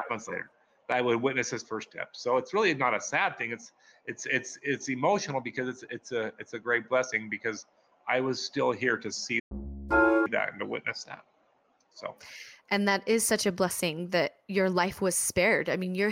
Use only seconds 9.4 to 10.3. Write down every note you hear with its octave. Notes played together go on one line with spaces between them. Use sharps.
C#2
E4 F4 A4 C#5 G#5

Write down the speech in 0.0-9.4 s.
a half months later. That I would witness his first step. So it's really not a sad thing. It's it's it's it's emotional because it's it's a it's a great blessing because I was still here to see